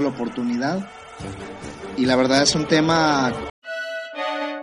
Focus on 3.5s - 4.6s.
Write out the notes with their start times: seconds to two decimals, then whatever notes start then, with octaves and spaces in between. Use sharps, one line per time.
3.65 E5 F#6
4.16 D4 C#5 D#5 F#5